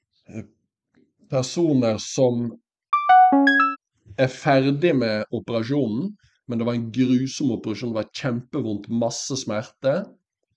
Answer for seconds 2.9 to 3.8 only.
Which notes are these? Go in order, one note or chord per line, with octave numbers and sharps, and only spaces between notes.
D6
F#5
C#4
G#6
E6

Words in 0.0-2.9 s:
personer som